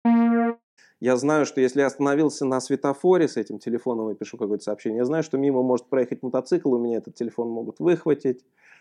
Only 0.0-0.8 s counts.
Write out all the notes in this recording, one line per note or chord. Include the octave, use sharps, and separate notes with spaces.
A#3